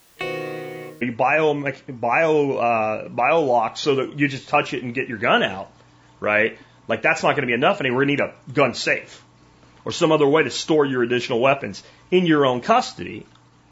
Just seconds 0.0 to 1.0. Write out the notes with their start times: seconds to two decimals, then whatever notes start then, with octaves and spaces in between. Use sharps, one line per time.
0.21 B2 D#3 C4 F4 F#4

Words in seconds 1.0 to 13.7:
you bio, bio, uh, bio lock so that you just touch it and get your gun out, right? Like that's not going to be enough anymore. We need a gun safe or some other way to store your additional weapons in your own custody.